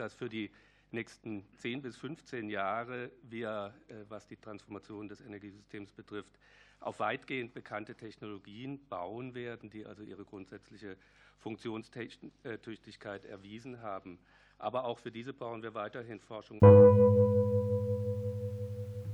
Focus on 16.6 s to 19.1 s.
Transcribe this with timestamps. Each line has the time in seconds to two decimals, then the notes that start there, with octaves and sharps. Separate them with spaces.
16.62 G#2 B4